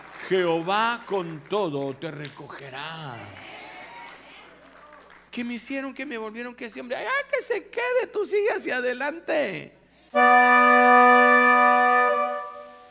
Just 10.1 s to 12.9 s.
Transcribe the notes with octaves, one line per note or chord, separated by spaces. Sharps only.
B3 D5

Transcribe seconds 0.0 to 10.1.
Jehová con todo te recogerá que me hicieron, que me volvieron, que hombre, ah, que se quede, tú sigue hacia adelante.